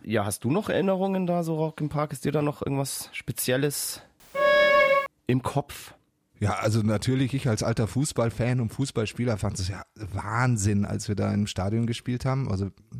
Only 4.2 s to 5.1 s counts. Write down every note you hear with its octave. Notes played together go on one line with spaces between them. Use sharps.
C#5 D5